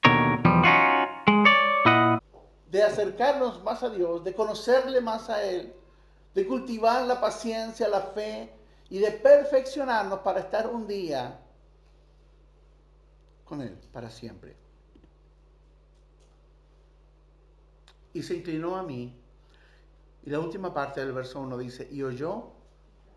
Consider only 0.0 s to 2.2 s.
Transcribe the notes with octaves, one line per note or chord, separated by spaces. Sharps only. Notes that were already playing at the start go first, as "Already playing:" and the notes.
D#2 B2 D3 A#4 C#5
B1 E2 F3 G3
C#4 D#4 F4 F#4
G#3
C#5 D5
A#2 E4 D#5 F#5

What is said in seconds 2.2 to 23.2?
de acercarnos más a Dios, de conocerle más a Él, de cultivar la paciencia, la fe y de perfeccionarnos para estar un día con Él para siempre. Y se inclinó a mí. Y la última parte del verso 1 dice, y oyó